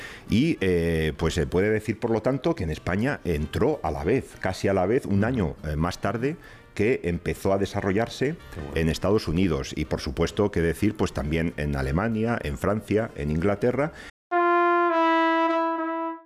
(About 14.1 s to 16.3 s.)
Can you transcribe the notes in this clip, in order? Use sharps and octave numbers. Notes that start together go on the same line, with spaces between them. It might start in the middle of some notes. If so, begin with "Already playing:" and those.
F4
E4
E4
E4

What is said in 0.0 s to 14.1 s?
Y pues se puede decir, por lo tanto, que en España entró a la vez, casi a la vez, un año más tarde, que empezó a desarrollarse en Estados Unidos. Y por supuesto que decir pues también en Alemania, en Francia, en Inglaterra.